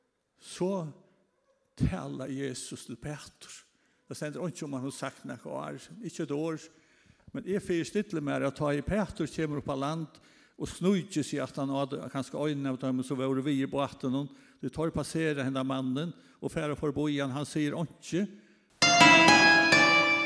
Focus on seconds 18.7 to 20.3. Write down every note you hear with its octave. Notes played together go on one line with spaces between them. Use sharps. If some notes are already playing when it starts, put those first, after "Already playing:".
F5
E4
G#5
D5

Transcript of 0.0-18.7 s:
så talar Jesus til Petrus. Det stender ikke om han har sagt noe år, ikke et år, men jeg fyrir stille mer at ta i Petrus kommer opp av land og snudger seg at han hadde kanskje øynene av dem, så var vi i båten, det tar passere henne mannen, og færre forbojen, han sier ikke,